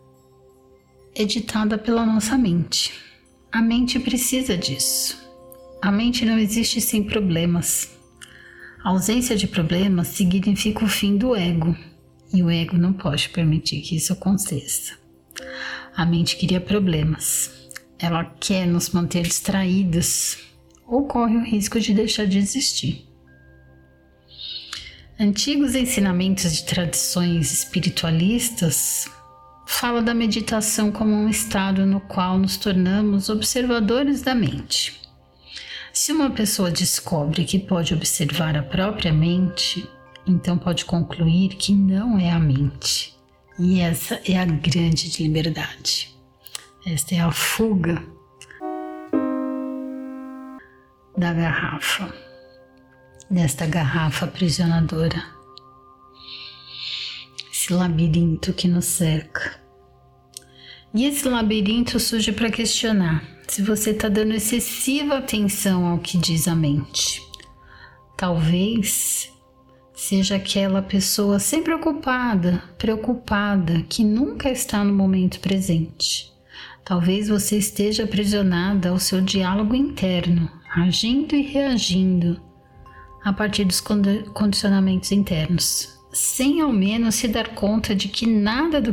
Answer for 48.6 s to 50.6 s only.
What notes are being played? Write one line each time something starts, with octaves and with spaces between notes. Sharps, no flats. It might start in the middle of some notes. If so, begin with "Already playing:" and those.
Already playing: D#4 F#4
C4 D#4